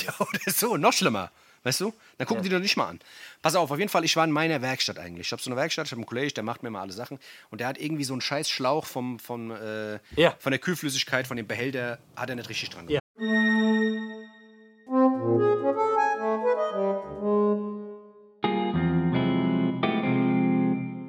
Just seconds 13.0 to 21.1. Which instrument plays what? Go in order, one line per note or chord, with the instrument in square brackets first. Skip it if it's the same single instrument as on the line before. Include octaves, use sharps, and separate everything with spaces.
[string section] A3 A#6
[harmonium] C4
A#2
G#4
C#4
A4
G#5
A3
B4
D#5
G3
D2
G#3
[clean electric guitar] G3 A#3 F4 G#4
E2 F3 C4
C3 F3 F#3 G#3 C4 E4
F3 G#3 A3 B3 E4 G4
C3 F3 G#3 C4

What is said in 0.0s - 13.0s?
Ja, oder so, noch schlimmer. Weißt du? Dann gucken die doch nicht mal an. Pass auf, auf jeden Fall, ich war in meiner Werkstatt eigentlich. Ich habe so eine Werkstatt, ich habe einen Kollegen, der macht mir mal alle Sachen. Und der hat irgendwie so einen scheiß Schlauch vom, vom, äh, Ja. von der Kühlflüssigkeit, von dem Behälter, hat er nicht richtig dran Ja.